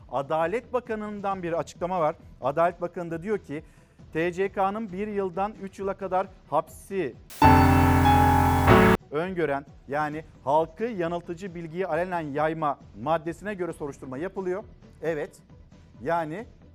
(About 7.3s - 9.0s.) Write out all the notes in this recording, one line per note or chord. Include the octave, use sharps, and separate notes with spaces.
F1 F2 D3 A5
G#5
A1 A2 F#3 A3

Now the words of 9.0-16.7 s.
öngören yani halkı yanıltıcı bilgiyi alenen yayma maddesine göre soruşturma yapılıyor. Evet yani